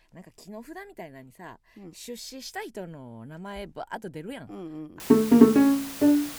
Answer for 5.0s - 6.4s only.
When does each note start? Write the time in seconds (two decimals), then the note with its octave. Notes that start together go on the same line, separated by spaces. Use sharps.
5.10 A3
5.31 A#3
5.41 A3
5.56 C#4
6.01 D4